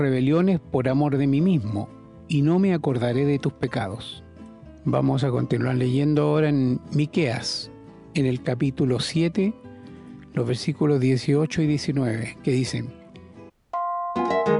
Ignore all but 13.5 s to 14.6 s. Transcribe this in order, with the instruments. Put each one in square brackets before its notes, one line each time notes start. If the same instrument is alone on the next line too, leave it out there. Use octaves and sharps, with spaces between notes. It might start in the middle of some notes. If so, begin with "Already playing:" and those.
[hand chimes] F5 C6
[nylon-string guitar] B3 F4 [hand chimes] G#5 C6
[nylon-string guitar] A#4 E5
D#3 E3 G#3